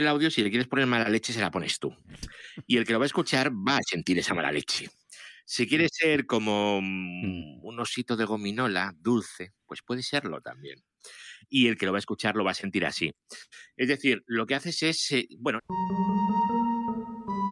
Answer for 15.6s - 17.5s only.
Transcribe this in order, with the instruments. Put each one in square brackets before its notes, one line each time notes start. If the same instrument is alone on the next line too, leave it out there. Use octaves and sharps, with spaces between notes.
[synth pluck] F#3 [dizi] A#5
[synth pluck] G3
G#3
A3
A#3
A3
[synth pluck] G3 [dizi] B5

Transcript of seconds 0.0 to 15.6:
el audio, si le quieres poner mala leche, se la pones tú. Y el que lo va a escuchar va a sentir esa mala leche. Si quieres ser como mm, un osito de gominola, dulce, pues puede serlo también. Y el que lo va a escuchar lo va a sentir así. Es decir, lo que haces es, eh, bueno,